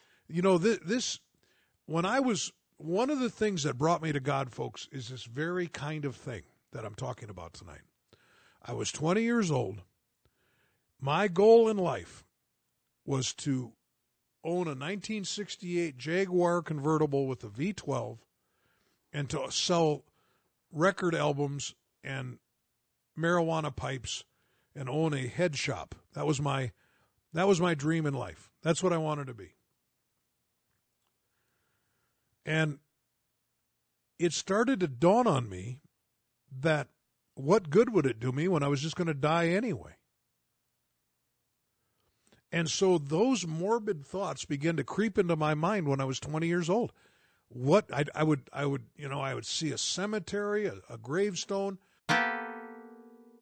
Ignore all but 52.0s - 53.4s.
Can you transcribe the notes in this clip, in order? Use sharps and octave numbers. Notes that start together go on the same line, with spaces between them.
A#3 B3 G4 A4